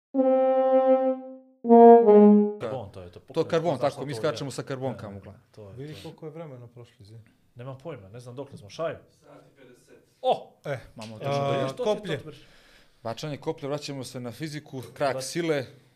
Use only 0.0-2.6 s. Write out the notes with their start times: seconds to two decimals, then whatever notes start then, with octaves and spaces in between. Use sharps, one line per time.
0.16 C4
1.67 A#3
2.04 G#3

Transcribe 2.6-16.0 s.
karbon, to je to. To je karbon, tako, mi to skačemo je? sa. To je, Vidi to koliko je vremena prošlo, zim. Nemam pojma, ne znam dok li smo, šaju. O! E, Mamo, da Što ti koplje. to? Bačanje koplje, vraćamo se na fiziku, krak Vrat- sile,